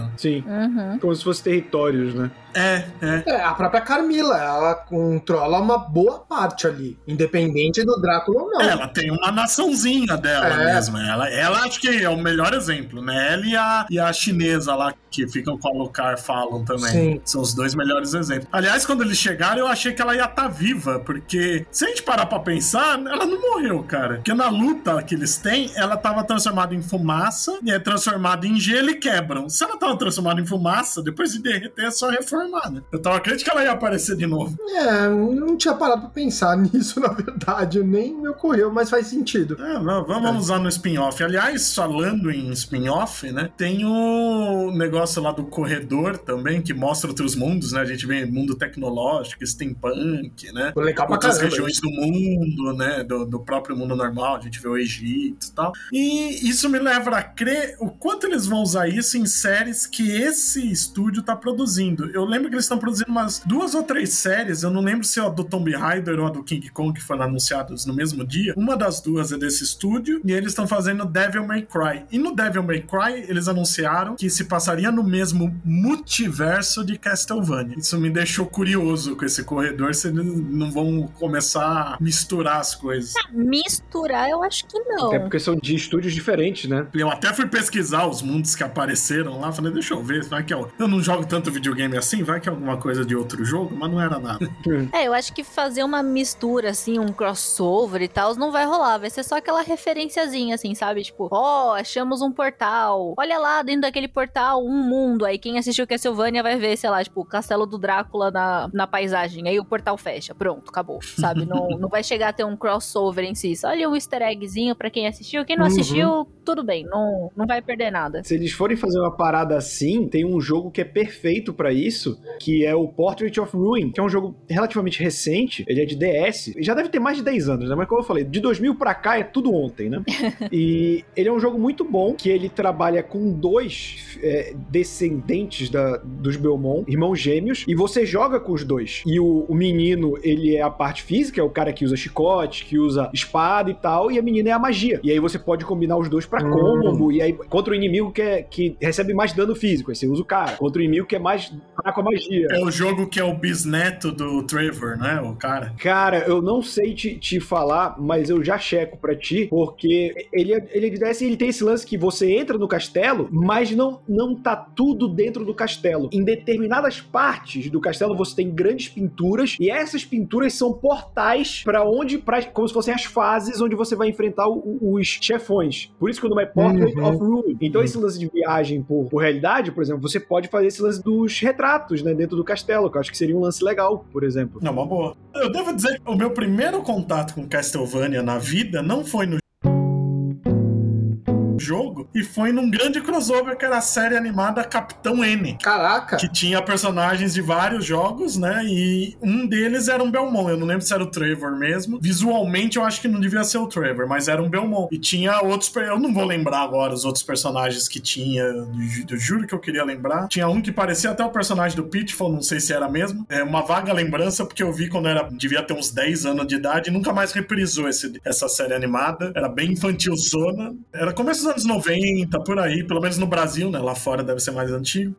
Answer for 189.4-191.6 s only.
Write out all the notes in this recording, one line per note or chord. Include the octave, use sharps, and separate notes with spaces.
C#3 F#3 C#4
A2 F#3 B3
A2 G#3 B3